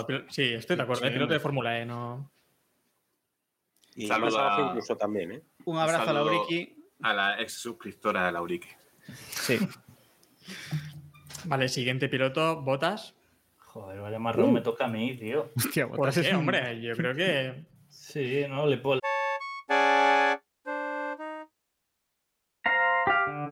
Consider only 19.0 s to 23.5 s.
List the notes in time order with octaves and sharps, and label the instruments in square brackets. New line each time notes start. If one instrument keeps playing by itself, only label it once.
[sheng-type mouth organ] C#5 A5
C#6
C#4 G#4 D5 F#5 G#5 A5
D4 C5
D#4
[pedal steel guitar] C5 F5 A#5
G4 F5
D3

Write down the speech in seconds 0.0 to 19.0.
Bueno, sí, estoy de acuerdo. Sí, el piloto de Fórmula E no. Y Saluda- más abajo incluso también, ¿eh? Un abrazo a Lauriki. A la ex suscriptora de Laurique. Sí. Vale, siguiente piloto, Botas. Joder, vaya marrón, me toca a mí, tío. Hostia, ¿Por Bottas qué, es hombre? Yo creo que. Sí, no, le